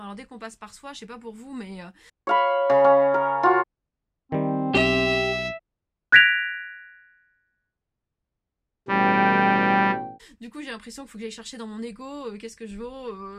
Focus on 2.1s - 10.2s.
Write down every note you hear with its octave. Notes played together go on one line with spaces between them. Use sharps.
C#5 F5 B5
C#3
C#4
A#4
F4 F#4
D#3 G3 C4
B1 G4 E5
F#6 G#6 A#6 B6 D7 F7
A1 B2 G3 G5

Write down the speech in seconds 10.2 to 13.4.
du coup j'ai l'impression qu'il faut que j'aille chercher dans mon ego euh, qu'est-ce que je vaux.